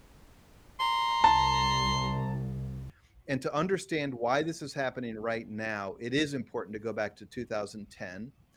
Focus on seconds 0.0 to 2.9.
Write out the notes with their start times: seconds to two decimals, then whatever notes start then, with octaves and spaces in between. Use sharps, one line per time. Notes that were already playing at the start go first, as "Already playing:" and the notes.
0.80 A#5 C6
1.24 C2 A5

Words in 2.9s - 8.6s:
And to understand why this is happening right now, it is important to go back to 2010